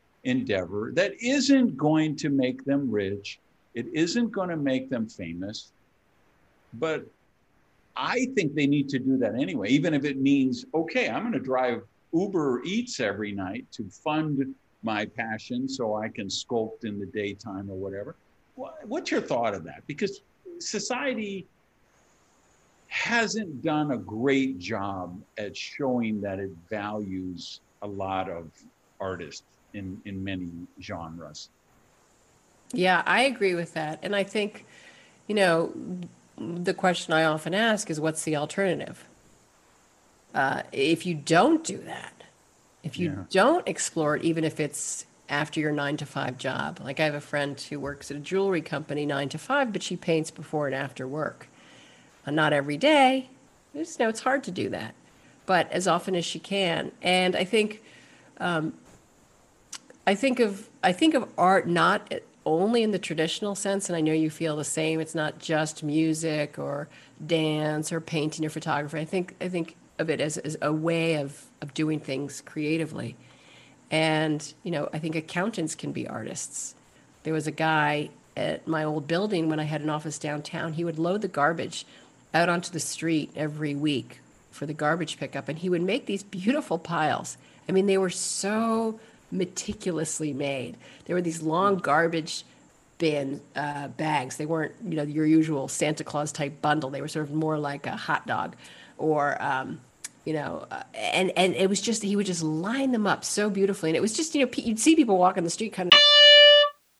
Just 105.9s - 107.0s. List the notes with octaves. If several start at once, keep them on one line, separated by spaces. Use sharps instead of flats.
D5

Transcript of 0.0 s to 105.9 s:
endeavor that isn't going to make them rich, it isn't going to make them famous, but I think they need to do that anyway, even if it means, okay, I'm going to drive Uber Eats every night to fund my passion so I can sculpt in the daytime or whatever. What's your thought of that? Because society hasn't done a great job at showing that it values a lot of artists in, in many genres. Yeah, I agree with that. And I think, you know, the question I often ask is what's the alternative? Uh, if you don't do that, if you yeah. don't explore it, even if it's after your nine to five job, like I have a friend who works at a jewelry company nine to five, but she paints before and after work not every day. Just know it's hard to do that, but as often as she can. And I think, um, I think of I think of art not only in the traditional sense, and I know you feel the same. It's not just music or dance or painting or photography. I think I think of it as, as a way of of doing things creatively. And you know, I think accountants can be artists. There was a guy at my old building when I had an office downtown. He would load the garbage out onto the street every week for the garbage pickup, and he would make these beautiful piles. I mean, they were so meticulously made. There were these long garbage bin uh, bags. They weren't, you know, your usual Santa Claus type bundle. They were sort of more like a hot dog or um, you know, uh, and and it was just he would just line them up so beautifully, and it was just you know you'd see people walk on the street, kind